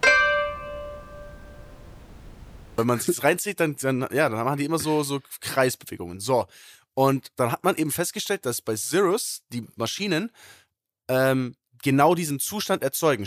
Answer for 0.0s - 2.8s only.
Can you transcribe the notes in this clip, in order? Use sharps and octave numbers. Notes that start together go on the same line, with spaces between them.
C5 D5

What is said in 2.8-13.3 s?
Wenn man es reinzieht, dann, dann, ja, dann machen die immer so, so Kreisbewegungen. So. Und dann hat man eben festgestellt, dass bei Cirrus die Maschinen ähm, genau diesen Zustand erzeugen.